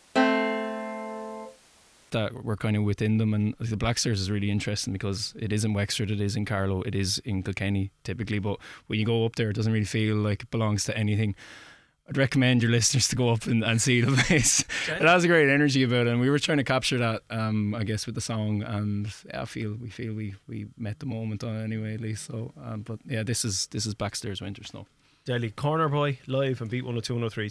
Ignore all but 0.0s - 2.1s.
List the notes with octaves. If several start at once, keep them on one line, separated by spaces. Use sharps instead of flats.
A3 C4